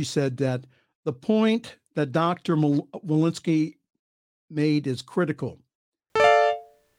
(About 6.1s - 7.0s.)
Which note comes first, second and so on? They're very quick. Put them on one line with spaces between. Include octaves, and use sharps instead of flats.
A4 D5 F5